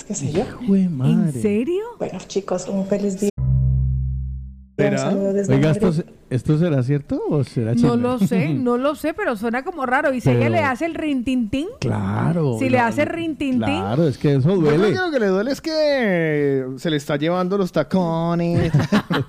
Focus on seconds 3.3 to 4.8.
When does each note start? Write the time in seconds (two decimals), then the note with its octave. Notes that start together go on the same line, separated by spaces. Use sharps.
3.38 C2